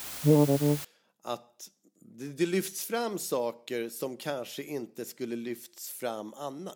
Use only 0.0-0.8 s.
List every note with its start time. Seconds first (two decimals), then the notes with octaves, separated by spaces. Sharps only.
0.23 D3
0.30 D#3
0.35 D3
0.47 C#3
0.59 D3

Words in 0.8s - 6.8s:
att det, det, lyfts fram saker som kanske inte skulle lyfts fram annars.